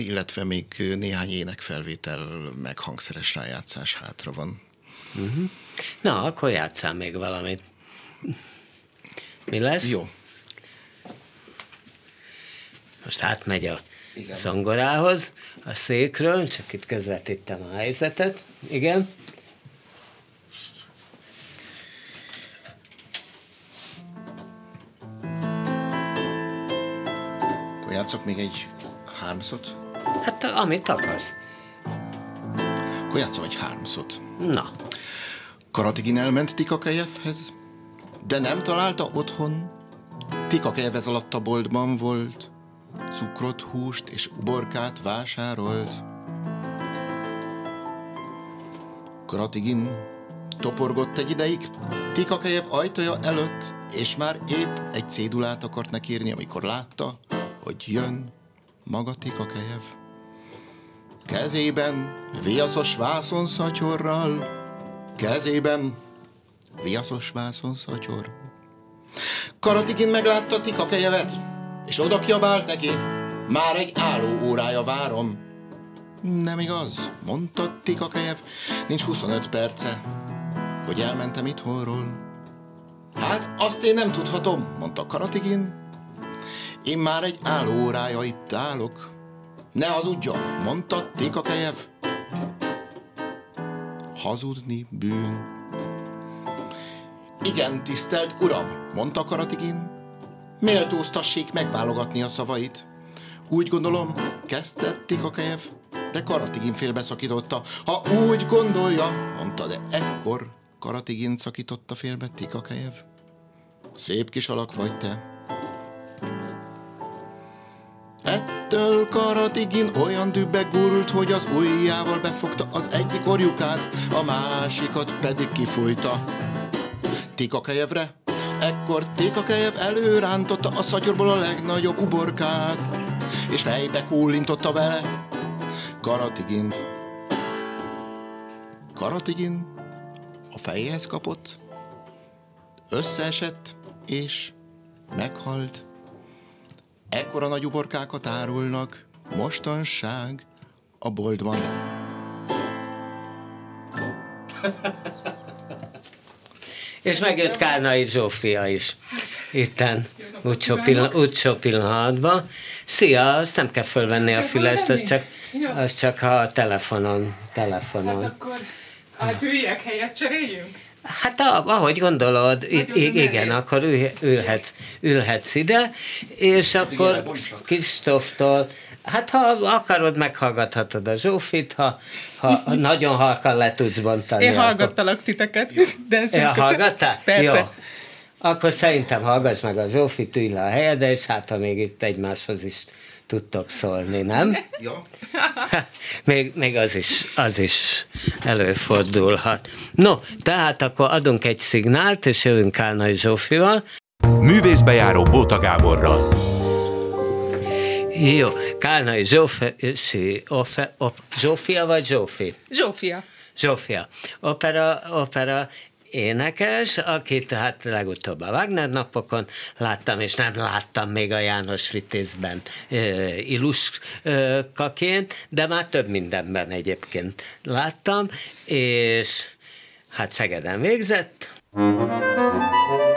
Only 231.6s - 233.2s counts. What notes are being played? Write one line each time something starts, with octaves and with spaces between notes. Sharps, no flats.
G#2
A#2
A#3
C5
B3
F#2
A5
B5
C#3
D5